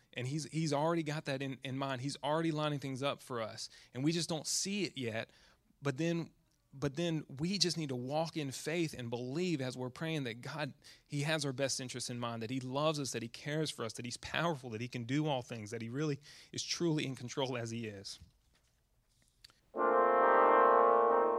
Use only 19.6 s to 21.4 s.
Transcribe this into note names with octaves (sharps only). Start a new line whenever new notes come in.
A#2 A3 C4 D4 F4
D#4 G4
C4 D#4